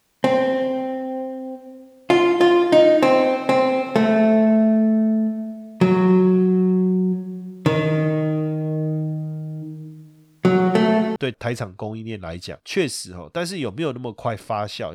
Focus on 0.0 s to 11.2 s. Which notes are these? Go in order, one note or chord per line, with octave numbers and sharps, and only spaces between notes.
C4
F4
F4
D#4
C4
C4
A3
F#3
D#3
F#3
A3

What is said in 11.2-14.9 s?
对台厂供应链来讲，确实哦。但是有没有那么快发酵？